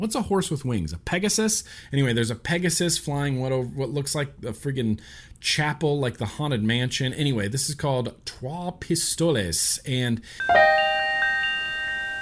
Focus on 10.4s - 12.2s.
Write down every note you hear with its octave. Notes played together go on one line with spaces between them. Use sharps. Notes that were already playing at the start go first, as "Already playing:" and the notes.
Already playing: G6
F5
D#5 G5 A#6
F7
G6
G6
F7
F7
A#6